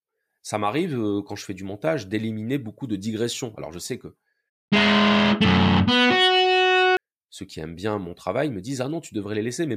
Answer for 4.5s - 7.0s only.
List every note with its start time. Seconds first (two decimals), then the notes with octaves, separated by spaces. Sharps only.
4.73 G#3 E4
5.41 F#2 A3
5.88 B3
6.11 F#4